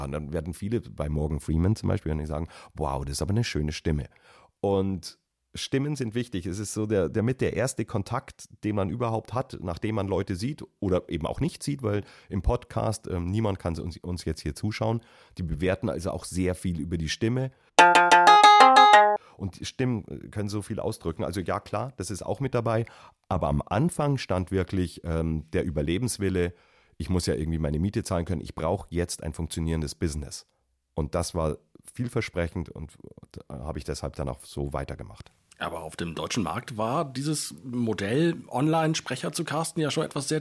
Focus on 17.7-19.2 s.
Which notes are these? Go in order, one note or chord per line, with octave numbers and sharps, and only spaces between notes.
F3
F3
F3
G#4
G#4
C4
G#4
G#3